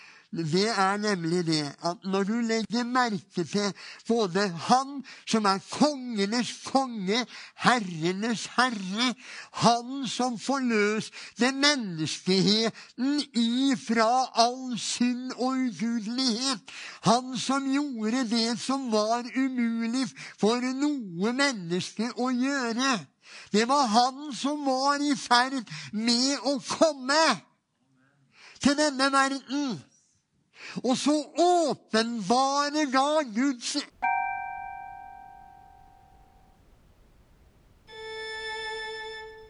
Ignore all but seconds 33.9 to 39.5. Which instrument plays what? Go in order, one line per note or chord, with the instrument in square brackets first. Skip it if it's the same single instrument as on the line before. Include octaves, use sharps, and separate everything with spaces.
[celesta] F#5 G5 A#5 G6 D7
[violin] A4 A6